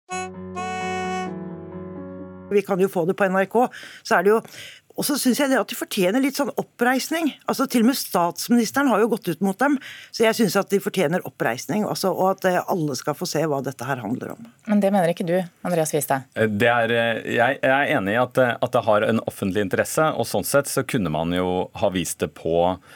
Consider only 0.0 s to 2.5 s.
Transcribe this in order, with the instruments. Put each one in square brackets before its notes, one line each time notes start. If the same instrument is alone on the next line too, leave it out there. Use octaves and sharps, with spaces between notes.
[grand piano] F#2 [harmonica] F#4
[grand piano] F#2
[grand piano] A3 [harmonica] F#4
[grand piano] F#2
F#2
E3
F#2
F#2
C#4
C#4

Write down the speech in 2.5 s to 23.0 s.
Vi kan jo få det på NRK. Så er det jo og så syns jeg det at de fortjener litt sånn oppreisning. Altså Til og med statsministeren har jo gått ut mot dem. Så jeg syns at de fortjener oppreisning, altså, og at eh, alle skal få se hva dette her handler om. Men det mener ikke du, Andreas Wistad? Eh, eh, jeg, er enig i at, at det har en offentlig interesse, og sånn sett så kunne man jo ha vist det på